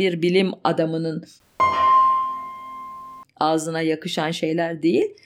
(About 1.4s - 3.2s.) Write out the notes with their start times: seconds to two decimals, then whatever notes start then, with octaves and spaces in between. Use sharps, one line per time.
1.60 C6